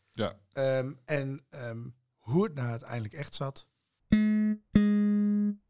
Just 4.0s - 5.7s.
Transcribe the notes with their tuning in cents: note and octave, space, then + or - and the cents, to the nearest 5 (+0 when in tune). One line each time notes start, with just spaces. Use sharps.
G#3 +45
G#3 -10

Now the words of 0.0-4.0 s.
Ja. Um, en um, hoe het nou uiteindelijk echt zat,